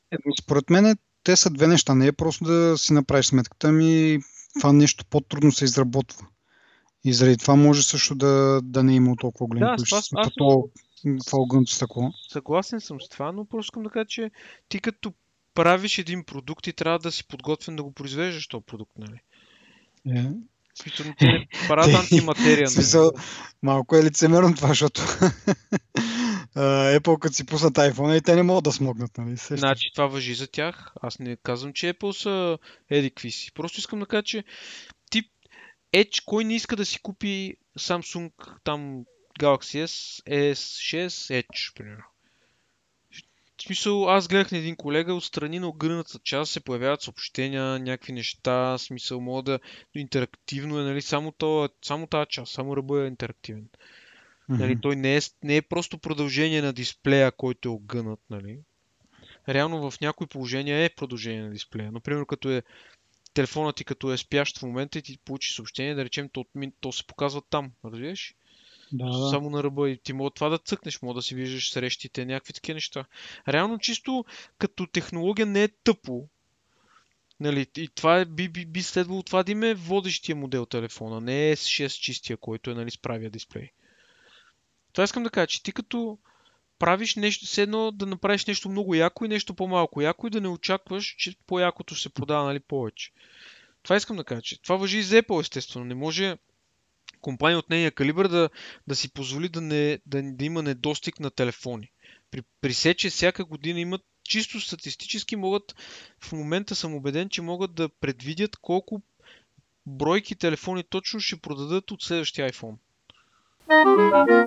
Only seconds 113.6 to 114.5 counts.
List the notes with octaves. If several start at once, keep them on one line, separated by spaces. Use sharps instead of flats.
D#4 D#5
C4 G4
G3 E4 G#4
A#2 G3 C#4
A#3 C4 F4 A#4